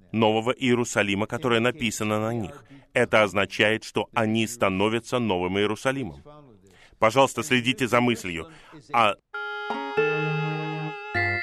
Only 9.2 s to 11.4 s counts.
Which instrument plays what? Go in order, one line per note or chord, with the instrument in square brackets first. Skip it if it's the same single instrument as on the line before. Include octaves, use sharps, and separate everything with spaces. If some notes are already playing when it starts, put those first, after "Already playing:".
[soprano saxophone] G#4 [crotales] F6
[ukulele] C#4 A#5
[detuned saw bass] D#3 [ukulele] A4 [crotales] F6 E7
[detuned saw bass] G2 [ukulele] F4 [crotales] A6 B6 C7